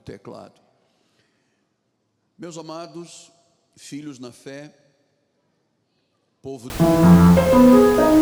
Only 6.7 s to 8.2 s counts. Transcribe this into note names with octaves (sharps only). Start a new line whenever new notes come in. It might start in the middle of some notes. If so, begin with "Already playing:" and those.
E3
F2
C5
B3
G#4
D#4